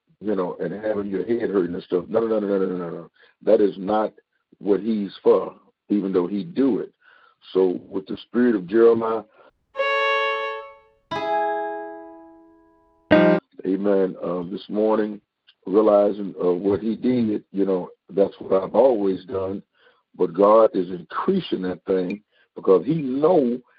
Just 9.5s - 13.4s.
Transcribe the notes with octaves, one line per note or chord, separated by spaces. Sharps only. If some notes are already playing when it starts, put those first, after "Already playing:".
A4 C#5
E4 G#4
F3 G3 D#4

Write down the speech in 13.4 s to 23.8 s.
amen, uh, this morning, realizing uh, what he did, you know, that's what I've always done. But God is increasing that thing because he know